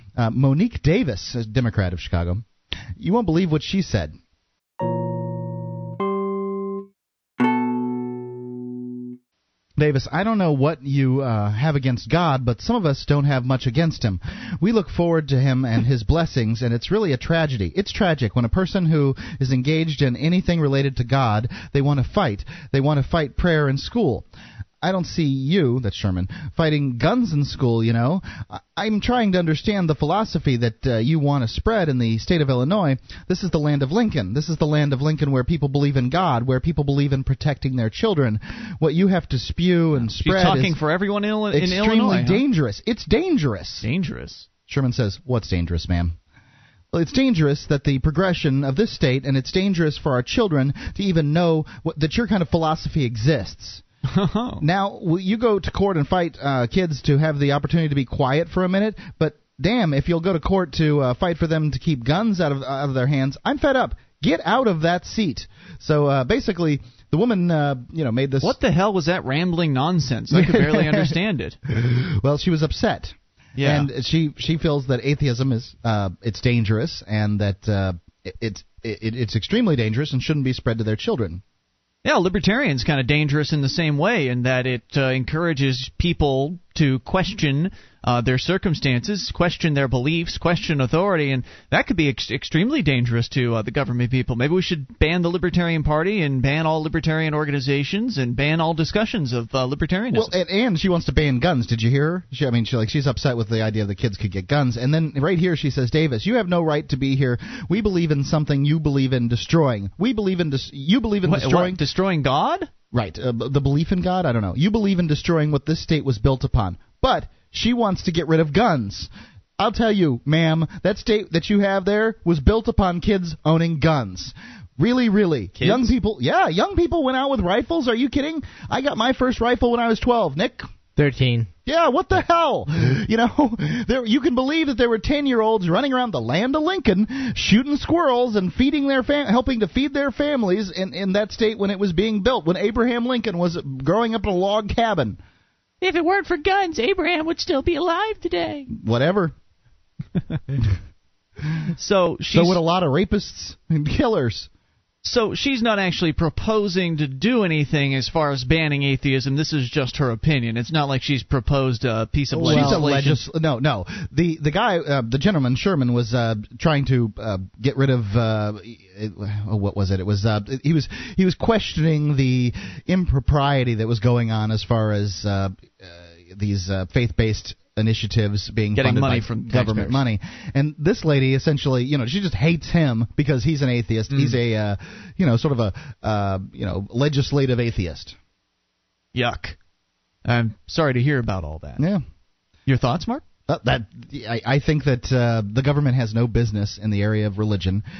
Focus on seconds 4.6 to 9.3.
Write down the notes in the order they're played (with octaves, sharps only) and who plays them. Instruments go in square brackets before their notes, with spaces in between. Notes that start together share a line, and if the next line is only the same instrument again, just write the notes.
[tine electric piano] A#2 E3 C#5 A#5
G3 G4 C6
[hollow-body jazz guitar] B2 A4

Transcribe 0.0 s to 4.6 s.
uh, Monique Davis, a Democrat of Chicago. You won't believe what she said.